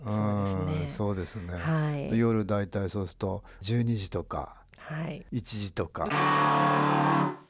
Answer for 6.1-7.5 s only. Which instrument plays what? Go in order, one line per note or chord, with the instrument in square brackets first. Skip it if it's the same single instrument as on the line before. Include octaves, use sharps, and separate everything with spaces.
[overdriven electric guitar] D3 F#3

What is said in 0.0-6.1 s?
そうですね。そうですね、はい、夜だいたいそうすると12時とかはい、1時とか。